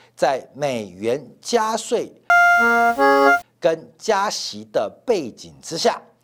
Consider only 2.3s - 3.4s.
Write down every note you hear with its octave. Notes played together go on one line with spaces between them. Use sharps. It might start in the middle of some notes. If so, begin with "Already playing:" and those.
Already playing: F5
A#3
C#4 G#4
F5